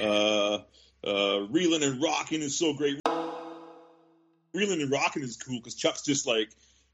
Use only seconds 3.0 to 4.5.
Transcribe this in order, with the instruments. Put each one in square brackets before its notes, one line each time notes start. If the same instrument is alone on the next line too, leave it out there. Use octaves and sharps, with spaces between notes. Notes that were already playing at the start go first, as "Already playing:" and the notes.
[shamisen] E3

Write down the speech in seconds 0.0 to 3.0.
Uh, uh, Reelin' and Rocking is so great.